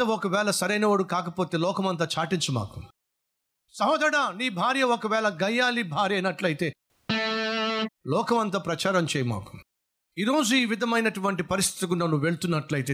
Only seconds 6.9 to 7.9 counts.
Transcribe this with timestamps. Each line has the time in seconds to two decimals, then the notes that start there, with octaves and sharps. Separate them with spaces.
7.10 A3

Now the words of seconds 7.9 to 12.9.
లోకమంతా ప్రచారం చేయి మాకు. ఈరోజు ఈ విధమైనటువంటి పరిస్థితికి నువ్వు వెళ్తున్నట్లయితే